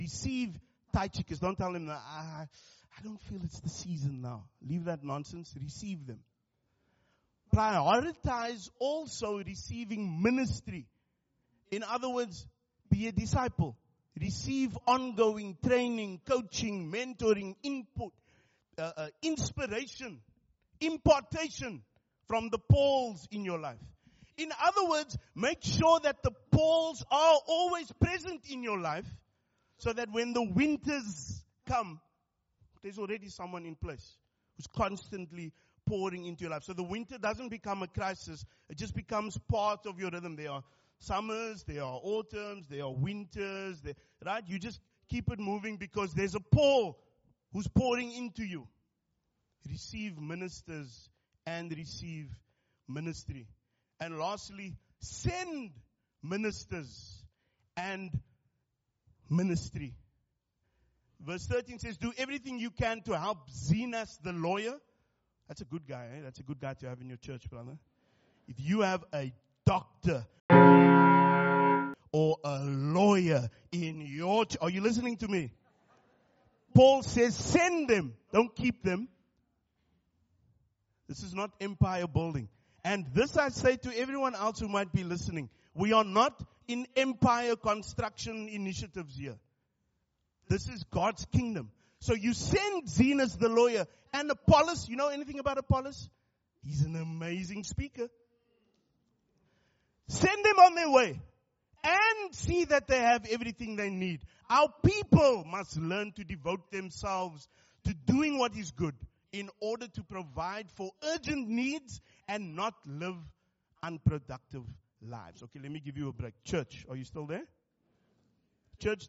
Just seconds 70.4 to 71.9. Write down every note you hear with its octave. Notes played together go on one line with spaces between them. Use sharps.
C#3 F3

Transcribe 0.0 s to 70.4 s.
receive Tychicus. Don't tell them, that I, I don't feel it's the season now. Leave that nonsense. Receive them. Prioritize also receiving ministry. In other words, be a disciple. Receive ongoing training, coaching, mentoring, input, uh, uh, inspiration, impartation from the Pauls in your life. In other words, make sure that the Pauls are always present in your life so that when the winters come, there's already someone in place who's constantly pouring into your life. So the winter doesn't become a crisis. It just becomes part of your rhythm. There are summers, there are autumns, there are winters, there, right? You just keep it moving because there's a Paul who's pouring into you. Receive ministers and receive ministry. And lastly, send ministers and ministry. Verse 13 says, do everything you can to help Zenas the lawyer. That's a good guy, eh? That's a good guy to have in your church, brother. If you have a doctor